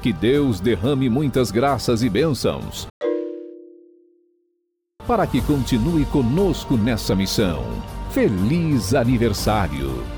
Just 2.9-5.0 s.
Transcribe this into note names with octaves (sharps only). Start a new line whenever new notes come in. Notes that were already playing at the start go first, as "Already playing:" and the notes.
D#4 F4 A#4 B4 D5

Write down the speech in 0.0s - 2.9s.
Que Deus derrame muitas graças e bênçãos